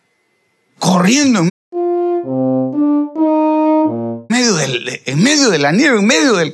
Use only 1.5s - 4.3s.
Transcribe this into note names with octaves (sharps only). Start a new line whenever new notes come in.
F4
C3
D4
D#4
A#2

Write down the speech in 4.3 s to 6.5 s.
medio, del, en medio de la nieve, en medio del